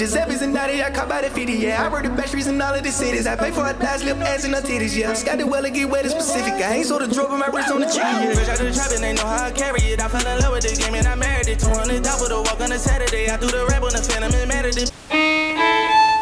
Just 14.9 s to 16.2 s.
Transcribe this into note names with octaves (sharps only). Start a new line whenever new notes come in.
D#4
E4 A4
A5